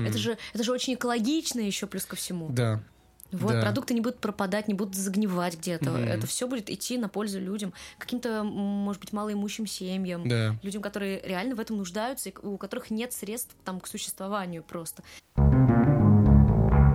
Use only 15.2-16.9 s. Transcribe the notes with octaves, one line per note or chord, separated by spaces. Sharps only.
C#2
C3
A#2
D3
G#2
C#2
A1
C#2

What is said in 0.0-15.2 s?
Это же, это же очень экологично еще плюс ко всему. Да. Вот, да. продукты не будут пропадать, не будут загнивать где-то. Мгм. Это все будет идти на пользу людям, каким-то, может быть, малоимущим семьям, Да. людям, которые реально в этом нуждаются, и у которых нет средств там, к существованию просто.